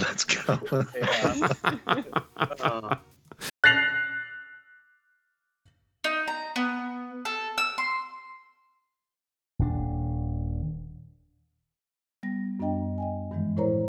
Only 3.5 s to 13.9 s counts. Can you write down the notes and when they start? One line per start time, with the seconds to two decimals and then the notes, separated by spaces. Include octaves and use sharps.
3.64 F#6 A6 A#6 C7 F7 F#7
6.04 D#4
6.28 A#5
6.56 B3
7.25 A4
7.58 E6
7.78 C6
9.59 D#1 D4
12.23 G3 B3 A#6
12.60 F#2 B3 D4 D#5 G5
12.98 D#5 G5 G#5
13.31 G2 D#3 E3 G#3
13.57 A2 E4 A#4 C5 C#5 A#5